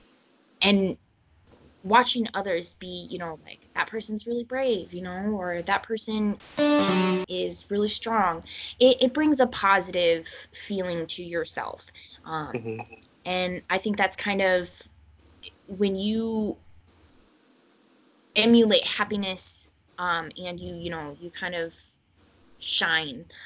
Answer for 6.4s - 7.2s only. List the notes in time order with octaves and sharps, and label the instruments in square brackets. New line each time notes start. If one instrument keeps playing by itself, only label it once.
[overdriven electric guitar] D4
G3
F#3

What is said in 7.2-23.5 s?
is really strong. It, it brings a positive feeling to yourself um, mm-hmm. and i think that's kind of when you emulate happiness um, and you you know you kind of shine